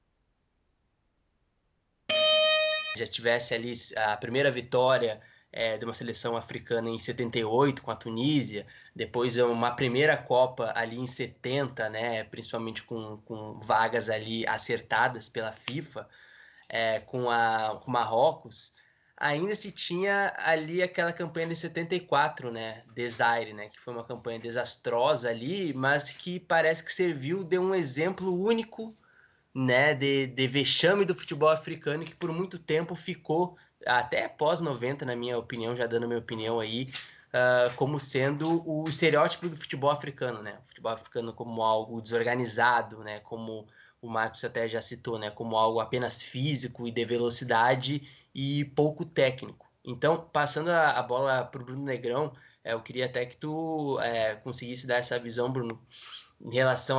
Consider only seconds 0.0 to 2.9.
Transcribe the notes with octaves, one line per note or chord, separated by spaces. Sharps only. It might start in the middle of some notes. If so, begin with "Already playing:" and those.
D#5